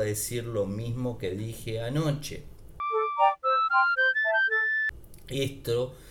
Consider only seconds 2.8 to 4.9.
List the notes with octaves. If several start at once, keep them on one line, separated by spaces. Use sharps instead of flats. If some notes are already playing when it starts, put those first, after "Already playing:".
Already playing: D6
A4
D5 G5 A#5
C5 E6
G5 C6 F6
C5 G6
A6
E5 A5
G6
A4 A6